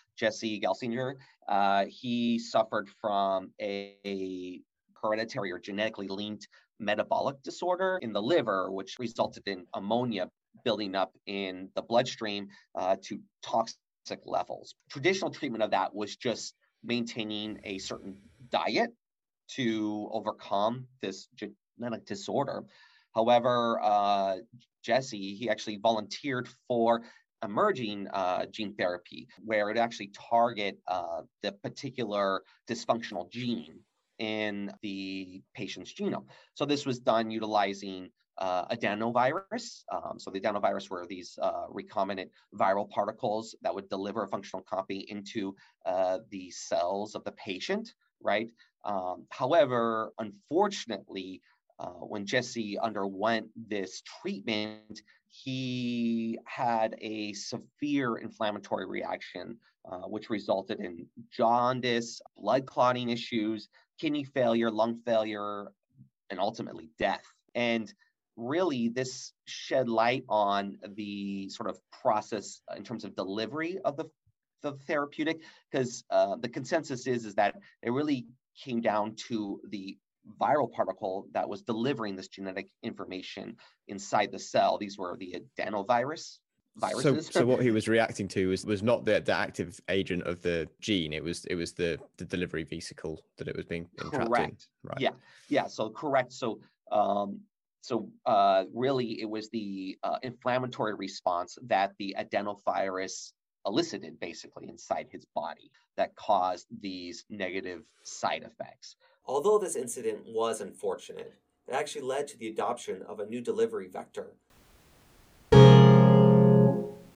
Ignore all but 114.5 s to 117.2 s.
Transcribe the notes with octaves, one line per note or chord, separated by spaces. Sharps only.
C3 F3 G#3 C#4 G#4 A#4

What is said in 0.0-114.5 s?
Jesse Gelsinger. Uh, he suffered from a, a hereditary or genetically linked metabolic disorder in the liver, which resulted in ammonia building up in the bloodstream uh, to toxic levels. Traditional treatment of that was just maintaining a certain diet to overcome this genetic disorder. However, uh, Jesse, he actually volunteered for emerging uh, gene therapy, where it actually target uh, the particular dysfunctional gene in the patient's genome. So this was done utilizing uh, adenovirus. Um, so the adenovirus were these uh, recombinant viral particles that would deliver a functional copy into uh, the cells of the patient, right? Um, however, unfortunately, uh, when Jesse underwent this treatment, he had a severe inflammatory reaction, uh, which resulted in jaundice, blood clotting issues, kidney failure, lung failure, and ultimately death. And really this shed light on the sort of process in terms of delivery of the, the therapeutic because uh, the consensus is is that it really came down to the viral particle that was delivering this genetic information inside the cell these were the adenovirus viruses. So, so what he was reacting to was was not the, the active agent of the gene. It was it was the the delivery vesicle that it was being correct. In. Right. Yeah, yeah. So correct. So um, so uh, really, it was the uh, inflammatory response that the adenovirus elicited basically inside his body that caused these negative side effects. Although this incident was unfortunate, it actually led to the adoption of a new delivery vector